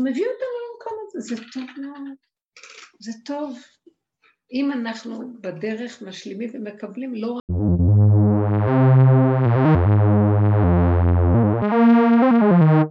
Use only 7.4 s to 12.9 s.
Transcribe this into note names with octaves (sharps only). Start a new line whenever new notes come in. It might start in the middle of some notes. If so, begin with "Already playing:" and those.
F2
G#2
F2
F2
G#2
C3
A#2
C3
D#3
F2
G#2
F2
A#2
G#2
A#2
G#3
A#3
C4
A#3
G#3
F3
D#3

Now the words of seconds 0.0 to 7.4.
הוא מביא אותנו למקום הזה, זה טוב מאוד, זה טוב. אם אנחנו בדרך משלימים ומקבלים, לא